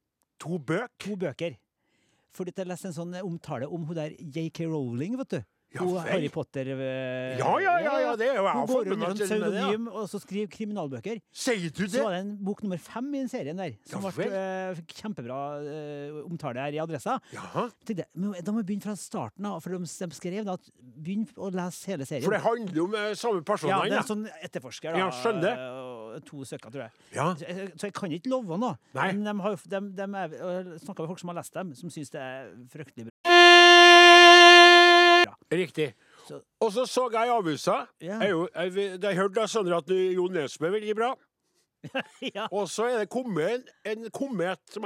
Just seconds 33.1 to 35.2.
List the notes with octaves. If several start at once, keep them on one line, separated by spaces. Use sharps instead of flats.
F4